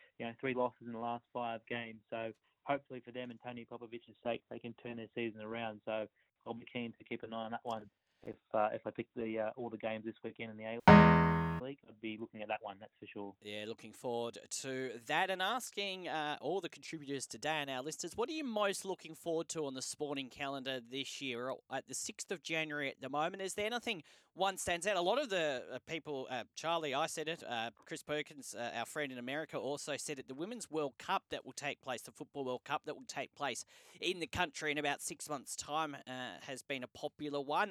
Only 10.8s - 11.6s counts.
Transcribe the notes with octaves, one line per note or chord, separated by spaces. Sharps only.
E2 G#3